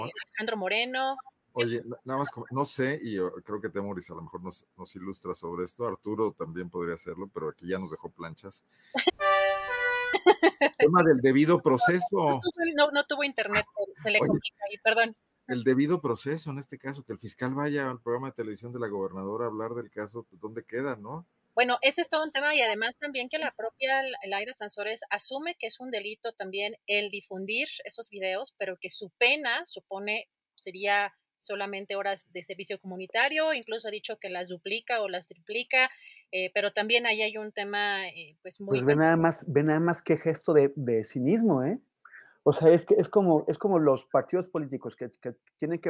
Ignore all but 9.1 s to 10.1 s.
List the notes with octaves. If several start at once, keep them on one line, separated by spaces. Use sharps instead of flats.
G4 D5
B4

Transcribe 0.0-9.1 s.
Alejandro Moreno. Oye, nada más, no sé, y creo que Temoris a lo mejor nos, nos, ilustra sobre esto. Arturo también podría hacerlo, pero aquí ya nos dejó planchas.